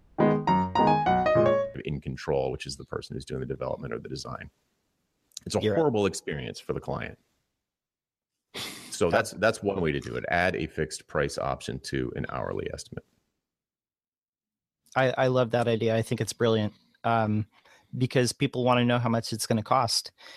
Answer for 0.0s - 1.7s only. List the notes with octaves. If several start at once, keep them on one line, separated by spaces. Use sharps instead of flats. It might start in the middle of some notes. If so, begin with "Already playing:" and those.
D#3 G#3 B3
F#2 A#5
D#3 G#3 B3 A#5
G#5
B1 F#5
D#5
A#2 G#3
C#5